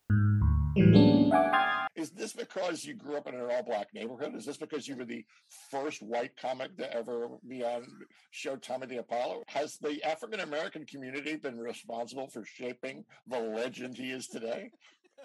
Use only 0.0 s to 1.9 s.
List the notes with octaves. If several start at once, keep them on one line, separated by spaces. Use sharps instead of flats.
G#2
D2
A2 E3 F#3 G3
G#3 A#3 B3 C#4 D4
E5 F#5 G#5 D6
G5 C6 D#6 F6 G#6 A6